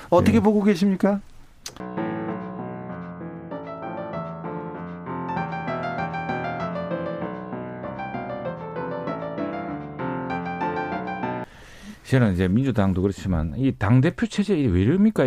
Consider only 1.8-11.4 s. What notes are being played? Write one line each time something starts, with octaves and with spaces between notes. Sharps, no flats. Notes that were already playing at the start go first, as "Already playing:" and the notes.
Already playing: B1
A2 E3
B1
B2
F2
E3
A1 D5
E5
A2 F3 G5
D5
E2 E5
D3 F3
F2
C3 F3
A5
E2 G5
G5
B2 E5
F5
E2 G5
G5
B2 G5
F5
F2 E5
D5
E3 C5
D5
B1
B2
C2 D5
G5
B2 F5
D5
E2 C5
A4
C3 F3 B4
D5
A1 E5
D5
G2 E3 E5
F5
D2
C3 F3
F2 G5
G5
D3 F3 A5
G5
B1 F5
G5
B2 A5